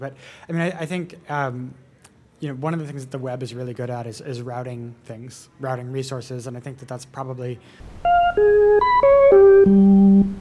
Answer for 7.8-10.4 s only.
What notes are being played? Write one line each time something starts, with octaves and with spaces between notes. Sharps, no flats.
F5
G#4
B5
C#5
G4
G3